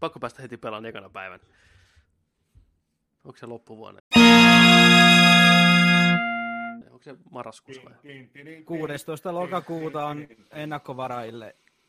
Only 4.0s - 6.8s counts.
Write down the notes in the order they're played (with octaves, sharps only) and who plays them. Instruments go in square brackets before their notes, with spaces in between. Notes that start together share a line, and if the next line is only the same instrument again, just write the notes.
[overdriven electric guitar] F3 A#5 [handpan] A#3 [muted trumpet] F5 [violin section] D#6 G#6